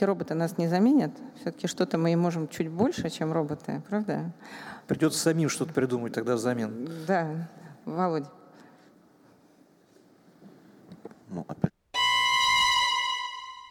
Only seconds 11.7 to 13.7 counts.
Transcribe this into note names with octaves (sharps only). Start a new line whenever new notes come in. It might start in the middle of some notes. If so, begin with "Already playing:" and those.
B5 C6